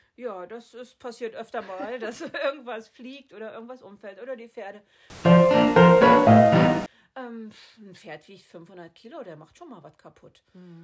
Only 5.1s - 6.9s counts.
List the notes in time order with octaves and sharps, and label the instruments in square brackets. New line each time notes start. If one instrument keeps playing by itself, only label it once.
[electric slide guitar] F3 [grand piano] C5 D5
[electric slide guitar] A#3 D4
[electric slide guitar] F3 [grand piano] A#4 C5
[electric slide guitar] A#3 D4 [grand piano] B4 C#5
[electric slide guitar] A2 [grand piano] D#5 F5
[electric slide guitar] E3 G3 B3 D#4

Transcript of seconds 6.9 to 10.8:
Ähm, ein Pferd wiegt 500 Kilo, der macht schon mal was kaputt.